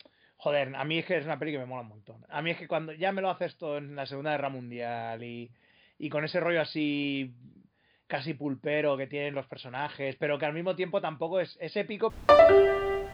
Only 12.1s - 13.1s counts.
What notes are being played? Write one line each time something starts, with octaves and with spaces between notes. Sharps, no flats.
D5
E5
G4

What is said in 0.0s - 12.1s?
Joder, a mí es que es una peli que me mola un montón. A mí es que cuando ya me lo haces esto en la Segunda Guerra Mundial y, y con ese rollo así casi pulpero que tienen los personajes, pero que al mismo tiempo tampoco es, es épico,